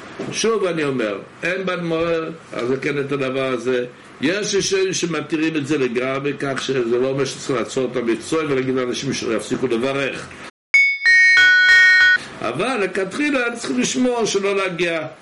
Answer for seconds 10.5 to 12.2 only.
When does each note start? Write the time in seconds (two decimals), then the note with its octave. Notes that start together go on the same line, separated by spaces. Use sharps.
10.74 C#7
11.06 A#6
11.37 F#6
11.69 A#6
12.01 F#6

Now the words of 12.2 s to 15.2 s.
אבל לכתחילה צריכים לשמור שלא להגיע